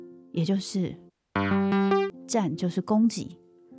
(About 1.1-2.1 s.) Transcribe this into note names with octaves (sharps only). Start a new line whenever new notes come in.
G2
G3
G3
G4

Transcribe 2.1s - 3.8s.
战就是攻击，